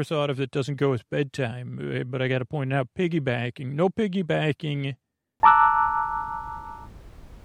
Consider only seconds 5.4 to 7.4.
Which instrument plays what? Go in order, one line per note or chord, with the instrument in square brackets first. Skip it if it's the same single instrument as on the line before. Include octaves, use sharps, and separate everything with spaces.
[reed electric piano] A5 A#5 D6 E6 F#6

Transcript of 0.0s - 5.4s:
thought of that doesn't go with bedtime, uh, but I got to point out piggybacking. No piggybacking